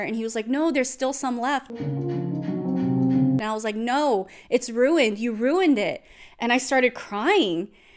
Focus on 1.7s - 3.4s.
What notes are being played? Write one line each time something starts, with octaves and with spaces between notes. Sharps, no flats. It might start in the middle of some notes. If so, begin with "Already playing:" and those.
Already playing: A#3
C#3
F4
F3
D#4
F#3
C4
C3
C4
C#3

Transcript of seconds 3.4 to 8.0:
And I was like, No, it's ruined. You ruined it. And I started crying.